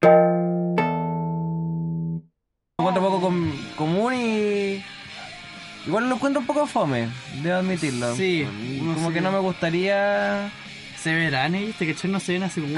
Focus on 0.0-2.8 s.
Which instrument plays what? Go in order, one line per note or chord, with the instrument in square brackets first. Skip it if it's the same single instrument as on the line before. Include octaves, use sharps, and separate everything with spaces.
[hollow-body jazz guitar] F3 [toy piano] A#4 D#5 G5
[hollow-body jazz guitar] E2 A4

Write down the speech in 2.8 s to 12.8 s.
encuentro poco com- común y, Igual lo encuentro un poco fome, debo admitirlo. Sí, Como que no me gustaría... Se verán, ¿eh? ¿viste? Que no se ven así como...